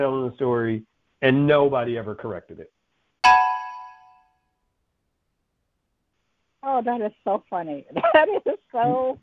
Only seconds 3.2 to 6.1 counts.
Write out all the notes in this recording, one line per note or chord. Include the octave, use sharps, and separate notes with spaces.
F#5 A5 B5 G#6 D#7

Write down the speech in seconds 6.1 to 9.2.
Oh, that is so funny. That is so